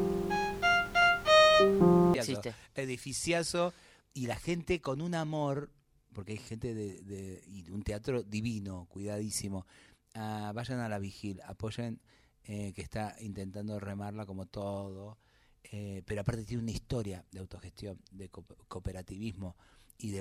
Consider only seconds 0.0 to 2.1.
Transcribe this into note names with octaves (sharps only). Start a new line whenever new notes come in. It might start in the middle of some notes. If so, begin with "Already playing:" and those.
Already playing: F3 G3
G#5
F5
F5
D#5
G3
F3